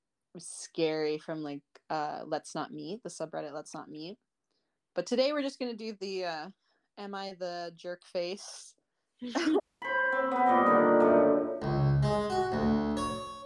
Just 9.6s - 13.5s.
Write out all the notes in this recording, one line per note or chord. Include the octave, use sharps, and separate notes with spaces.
C5 B5
C4
B3 B4
A#2 G3 D#5
D3 D#3
F#2 A3
C#2
G#3
F#4
D2
C#5